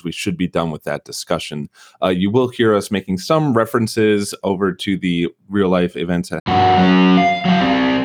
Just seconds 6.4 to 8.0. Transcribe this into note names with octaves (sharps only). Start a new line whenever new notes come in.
G2 F#4
F#3 C#4
F5
F#3 F5
G3 C4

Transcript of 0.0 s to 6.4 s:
We should be done with that discussion. Uh, you will hear us making some references over to the real life events that